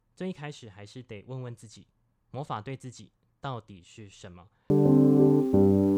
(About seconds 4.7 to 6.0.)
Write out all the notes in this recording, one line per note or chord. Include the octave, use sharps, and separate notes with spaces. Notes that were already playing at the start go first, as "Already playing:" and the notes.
Already playing: D3 G3
C4
G4
G2 G3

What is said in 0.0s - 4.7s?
最一开始还是得问问自己，魔法对自己到底是什么？